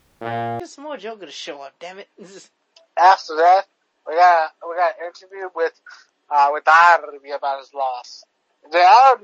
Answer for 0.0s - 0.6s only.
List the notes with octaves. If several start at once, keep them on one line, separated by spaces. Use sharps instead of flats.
A#2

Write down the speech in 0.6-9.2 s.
is Samoa Joe gonna show up? Damn it! After that, we got we got an interview with uh with Darby about his loss. Then out of